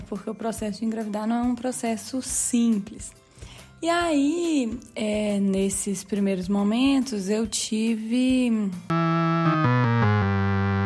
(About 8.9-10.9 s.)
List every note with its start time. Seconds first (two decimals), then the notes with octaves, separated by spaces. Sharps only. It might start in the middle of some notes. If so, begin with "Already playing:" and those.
Already playing: E3
9.45 D#3
9.64 B2
9.84 A#2
10.02 G#2
10.22 G2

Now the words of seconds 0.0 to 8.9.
Porque o processo de engravidar não é um processo simples. E aí, é, nesses primeiros momentos, eu tive